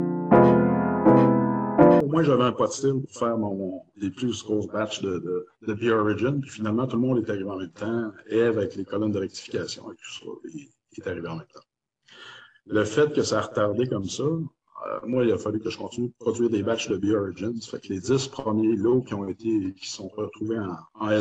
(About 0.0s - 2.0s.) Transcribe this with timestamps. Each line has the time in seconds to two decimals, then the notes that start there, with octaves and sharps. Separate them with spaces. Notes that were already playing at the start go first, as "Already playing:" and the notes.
Already playing: D3 F3 C4
0.31 F2 C3 G#3 B3 F4
1.05 C3 G#3 B3 E4
1.78 F3 B3 D4 F4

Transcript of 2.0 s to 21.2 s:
Au moins, j'avais un pot still pour faire mon, les plus grosses batchs de, de, de Beer Origin. Puis finalement, tout le monde est arrivé en même temps. Eve, avec les colonnes de rectification et tout ça, il est arrivé en même temps. Le fait que ça a retardé comme ça, euh, moi, il a fallu que je continue de produire des batchs de Beer Origin. Ça fait que les dix premiers lots qui ont été, qui sont retrouvés en, en